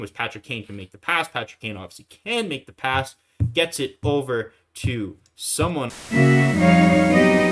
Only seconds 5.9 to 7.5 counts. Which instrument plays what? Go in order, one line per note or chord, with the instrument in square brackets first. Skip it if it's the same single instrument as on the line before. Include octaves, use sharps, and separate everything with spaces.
[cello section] C#3 A#3 F#4 E5
F2 G3 D#4 C#5 F5
F#3 B3 C4 D#4 G4 D#5